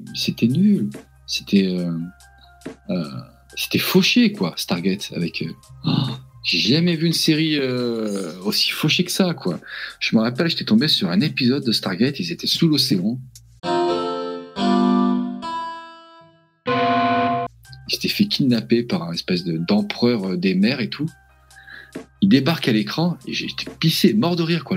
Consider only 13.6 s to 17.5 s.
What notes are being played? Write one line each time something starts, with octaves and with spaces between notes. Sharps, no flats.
F3 C4 D#4 F4
C4 A4
G3 B3 D4 F4
E4
C3 B3 B4 F5 C6